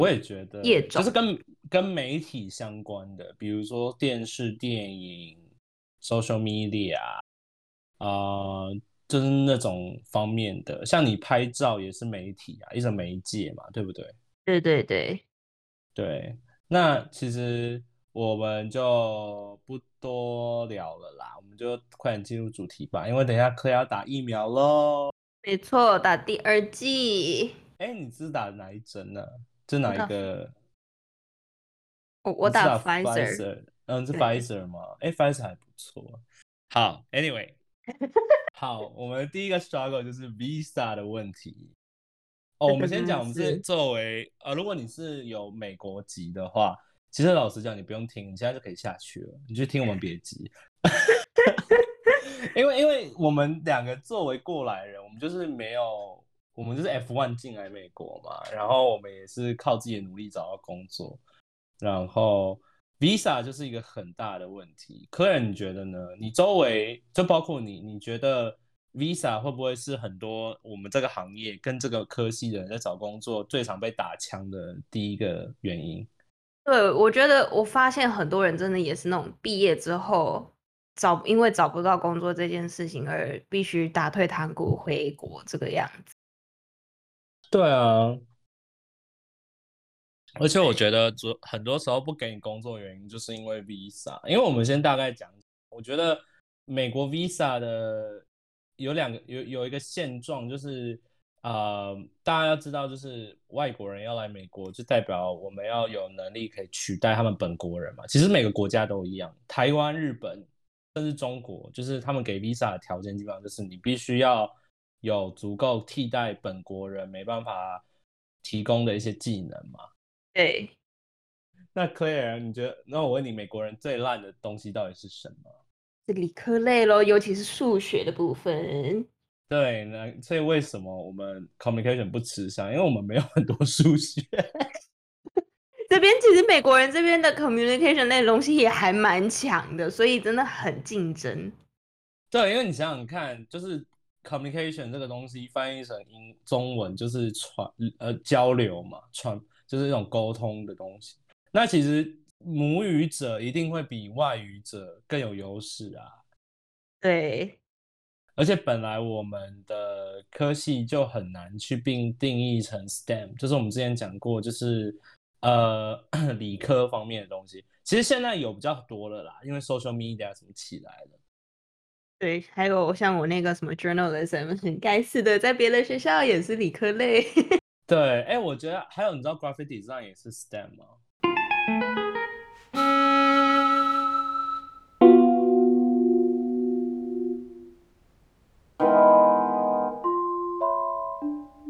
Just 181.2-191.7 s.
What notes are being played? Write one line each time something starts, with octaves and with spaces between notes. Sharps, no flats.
F4
A5
G#5
A3
B4
G#4
A#4
C#4 E6
B3 F4 F#4
D#3 E3 G#3 B3
F4 C6
C#5 E5 B5 C6
D4